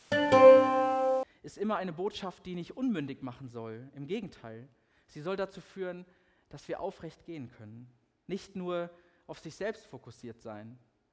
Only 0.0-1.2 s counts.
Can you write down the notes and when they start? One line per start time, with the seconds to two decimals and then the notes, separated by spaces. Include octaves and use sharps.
0.12 D4
0.32 C4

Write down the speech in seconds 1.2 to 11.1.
ist immer eine Botschaft, die nicht unmündig machen soll. Im Gegenteil, sie soll dazu führen, dass wir aufrecht gehen können. Nicht nur auf sich selbst fokussiert sein,